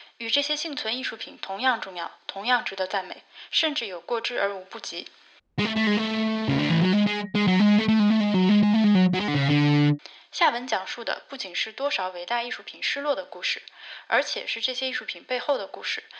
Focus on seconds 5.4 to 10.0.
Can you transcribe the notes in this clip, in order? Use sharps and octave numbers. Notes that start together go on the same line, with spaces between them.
G#3
A3
A3
G#3
A3
C#3
D3
E3
F#3
G#3
G#3
G#3
F#3
G#3
A3
A3
G#3
A3
G#3
F#3
G#3
G#3
A3
G#3
F#3
F#3
G#3
D3
C#3
D3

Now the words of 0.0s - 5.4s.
与这些幸存艺术品同样重要，同样值得赞美，甚至有过之而无不及。